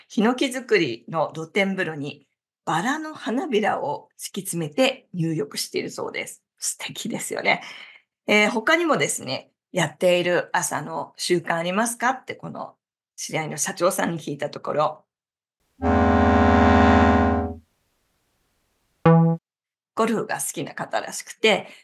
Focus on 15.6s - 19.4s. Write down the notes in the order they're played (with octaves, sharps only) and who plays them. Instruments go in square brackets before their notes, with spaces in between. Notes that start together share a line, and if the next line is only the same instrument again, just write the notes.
[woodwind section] E2 G2 G#3 A#3 C4
[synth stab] E3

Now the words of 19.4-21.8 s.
ゴルフが好きな方らしくて、